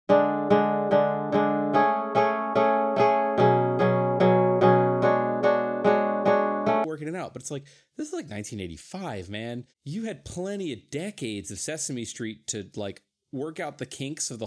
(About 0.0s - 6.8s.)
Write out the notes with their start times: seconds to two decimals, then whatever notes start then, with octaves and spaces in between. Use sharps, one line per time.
0.09 D3 G#3 D4
0.50 D3 G#3 D4
0.91 D3 G#3 D4
1.32 D3 G#3 D4
1.73 A3 C#4 G#4 C#5
2.15 A3 C#4 G#4 C#5
2.55 A3 C#4 G#4 C#5
2.96 A3 C#4 G#4 C#5
3.38 B2 F#3 C#4 G#4
3.79 B2 F#3 C#4 G#4
4.20 B2 F#3 C#4 G#4
4.61 B2 F#3 C#4 G#4
5.02 G#3 D4 F#4 C#5
5.43 G#3 D4 F#4 C#5
5.84 G#3 D4 F#4 C#5
6.25 G#3 D4 F#4 C#5
6.66 A3 C#4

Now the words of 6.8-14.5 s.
working it out. But it's like, this is like 1985, man. You had plenty of decades of Sesame Street to like work out the kinks of the